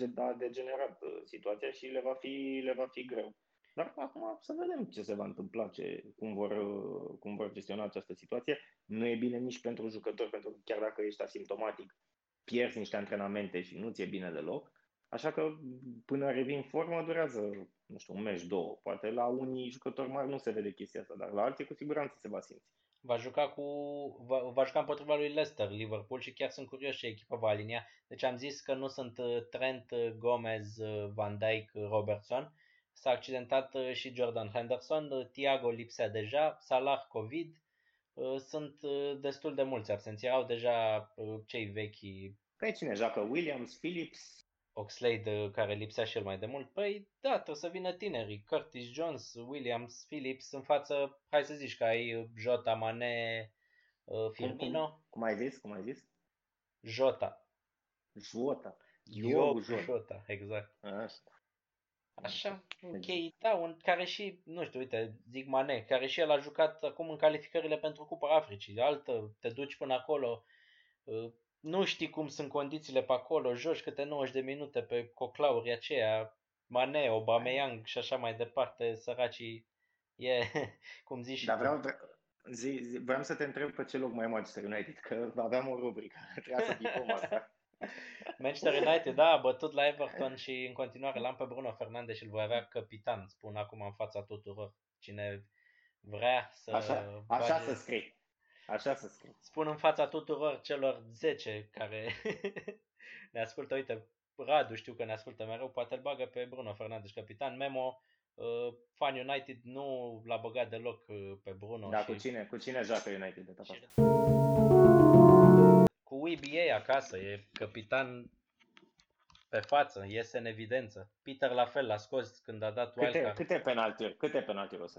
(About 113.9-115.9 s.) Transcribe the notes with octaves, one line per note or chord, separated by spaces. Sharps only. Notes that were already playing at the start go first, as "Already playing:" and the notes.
C#3 A3 A#4
C#3 A3
C#3 A3 A4
F#4
C#3 A3 F4
D#4
C#3 F#3 A3 F4
F#4
C#3 F#3 A3 A4
A#4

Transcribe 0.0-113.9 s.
a degenerat uh, situația și le va fi, le va fi greu. Dar acum să vedem ce se va întâmpla, ce, cum, vor, uh, cum vor gestiona această situație. Nu e bine nici pentru jucători, pentru că chiar dacă ești asimptomatic, pierzi niște antrenamente și nu ți-e bine deloc. Așa că până revin formă durează, nu știu, un meci, două. Poate la unii jucători mari nu se vede chestia asta, dar la alții cu siguranță se va simți va juca, cu, va, va juca împotriva lui Leicester, Liverpool și chiar sunt curios ce echipă va alinia. Deci am zis că nu sunt uh, Trent, uh, Gomez, uh, Van Dijk, Robertson. S-a accidentat și Jordan Henderson, Thiago lipsea deja, Salah COVID. Sunt destul de mulți absenți. Erau deja cei vechi. Pe cine joacă? Williams, Phillips, Oxlade care lipsea cel mai de mult, păi da, trebuie să vină tinerii, Curtis Jones, Williams, Phillips în față, hai să zici că ai Jota, Mane, uh, Firmino. Cum, cum ai zis? Cum ai zis? Jota. Jota. Diogo Jota. Jota, exact. Așa. Așa, ok, da, un, care și, nu știu, uite, zic Mane, care și el a jucat acum în calificările pentru Cupa Africii, altă, te duci până acolo, uh, nu știi cum sunt condițiile pe acolo, joci câte 90 de minute pe coclauri aceea, Mane, Aubameyang și așa mai departe, săracii, e, cum zici și Dar vreau, zi, zi, vreau să te întreb pe ce loc mai Manchester United, că aveam o rubrică, trebuia să ghicăm asta. Manchester United, da, a bătut la Everton și în continuare l-am pe Bruno Fernandes și îl voi avea capitan, spun acum în fața tuturor. Cine vrea să... Așa, așa să scrii. Așa să scrie. Spun în fața tuturor celor 10 care ne ascultă, uite, Radu știu că ne ascultă mereu, poate îl bagă pe Bruno Fernandes, capitan. Memo, uh, fan United nu l-a băgat deloc uh, pe Bruno. Da, și... cu cine, cu cine joacă United de data